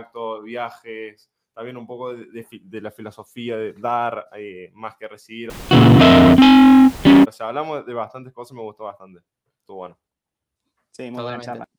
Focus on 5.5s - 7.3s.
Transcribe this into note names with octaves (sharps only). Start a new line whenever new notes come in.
A#2 C#3 E3 F#4
F2 D3 C4 A#4 D#5 E5
C4 G#5
G3 C#4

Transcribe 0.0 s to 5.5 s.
viajes, también un poco de, de, la filosofía de dar eh, más que recibir.